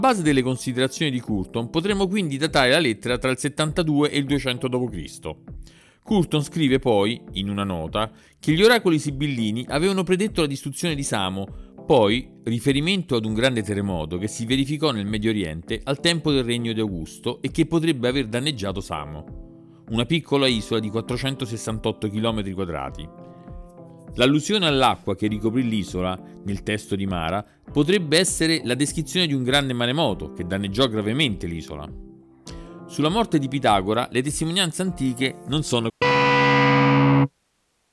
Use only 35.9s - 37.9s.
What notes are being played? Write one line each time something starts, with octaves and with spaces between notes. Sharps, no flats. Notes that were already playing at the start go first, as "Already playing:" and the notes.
C#3 B4